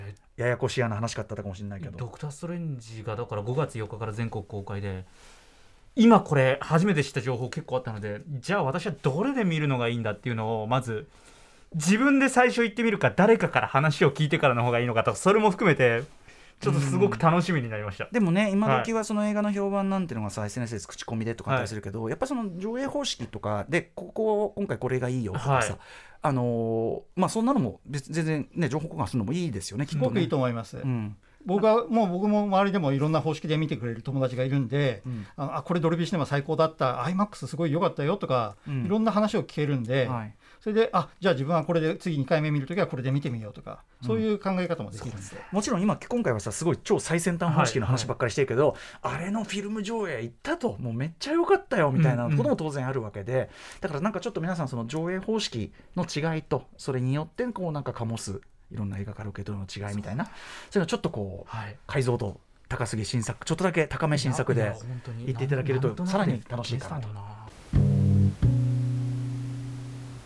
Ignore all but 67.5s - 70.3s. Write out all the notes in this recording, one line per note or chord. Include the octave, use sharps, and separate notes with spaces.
G2 C#3
B2 C#4